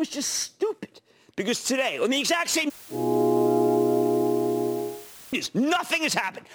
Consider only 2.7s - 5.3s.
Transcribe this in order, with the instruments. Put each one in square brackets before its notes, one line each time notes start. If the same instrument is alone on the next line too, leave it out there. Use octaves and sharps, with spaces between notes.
[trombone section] B2 D#4 F4 G#4